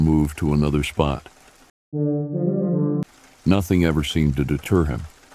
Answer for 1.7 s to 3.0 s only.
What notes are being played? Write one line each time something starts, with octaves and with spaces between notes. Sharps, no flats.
D3
F3
G3
F3
D3